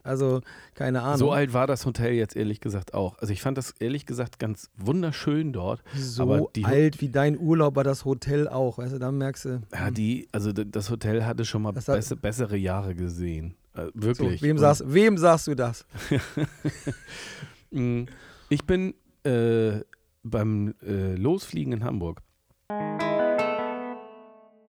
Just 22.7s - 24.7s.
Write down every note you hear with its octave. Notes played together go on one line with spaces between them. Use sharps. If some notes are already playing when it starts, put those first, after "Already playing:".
Already playing: G#3
D#3
G#3 E4
B3
A3 A4
B3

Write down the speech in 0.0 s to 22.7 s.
Also keine Ahnung. so alt war das Hotel jetzt ehrlich gesagt auch. Also ich fand das ehrlich gesagt ganz wunderschön dort. so alt wie dein Urlaub war das Hotel auch. Weißt du, da merkst du. Ja, die, also das Hotel hatte schon mal hat- besse, bessere Jahre gesehen. Äh, so, wirklich. wem, Und- sagst, wem sagst du das? Mm, Ich bin äh, beim äh, Losfliegen in Hamburg,